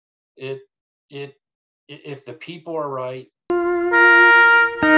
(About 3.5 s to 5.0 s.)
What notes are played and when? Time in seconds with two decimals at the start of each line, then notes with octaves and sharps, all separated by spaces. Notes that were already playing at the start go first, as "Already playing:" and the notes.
Already playing: F4
3.93 A#4
4.82 D#4 A#4